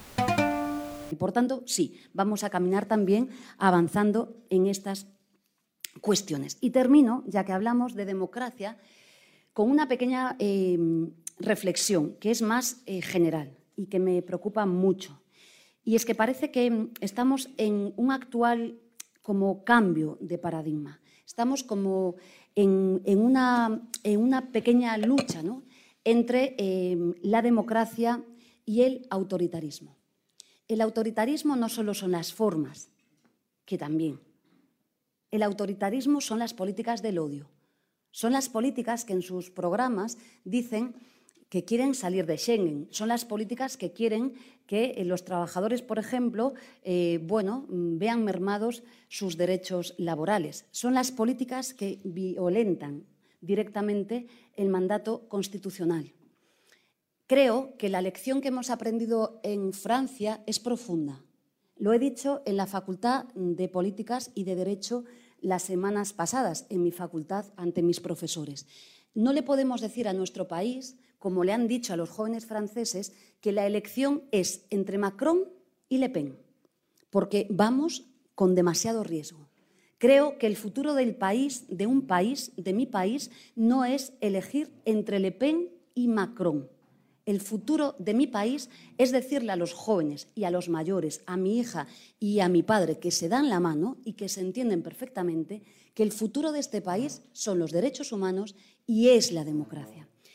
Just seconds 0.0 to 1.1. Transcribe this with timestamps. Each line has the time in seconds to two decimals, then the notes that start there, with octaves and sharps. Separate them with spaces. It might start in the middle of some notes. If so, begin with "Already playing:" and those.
0.18 B3
0.28 F4
0.38 D4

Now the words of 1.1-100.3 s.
Y por tanto, sí, vamos a caminar también avanzando en estas cuestiones. Y termino, ya que hablamos de democracia, con una pequeña em, reflexión que es más eh, general y que me preocupa mucho. Y es que parece que estamos en un actual como cambio de paradigma. Estamos como en, una, pequeña lucha entre eh, la democracia y el autoritarismo. El autoritarismo no solo son las formas, que también. El autoritarismo son las políticas del odio. Son las políticas que en sus programas dicen que quieren salir de Schengen. Son las políticas que quieren que eh, los trabajadores, por ejemplo, eh, bueno, mm, vean mermados sus derechos laborales. Son las políticas que violentan directamente el mandato constitucional. Creo que la lección que hemos aprendido en Francia es profunda. Lo he dicho en la Facultad de Políticas y de Derecho las semanas pasadas, en mi facultad, ante mis profesores. No le podemos decir a nuestro país como le han dicho a los jóvenes franceses, que la elección es entre Macron y Le Pen, porque vamos con demasiado riesgo. Creo que el futuro del país, de un país, de mi país, no es elegir entre Le Pen y Macron. El futuro de mi país es decirle a los jóvenes y a los mayores, a mi hija y a mi padre, que se dan la mano y que se entienden perfectamente, que el futuro de este país son los derechos humanos y es la democracia.